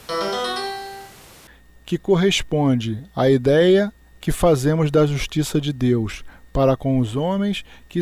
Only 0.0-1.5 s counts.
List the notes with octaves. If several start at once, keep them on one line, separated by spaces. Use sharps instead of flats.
E3
G3
B3
F#4
G4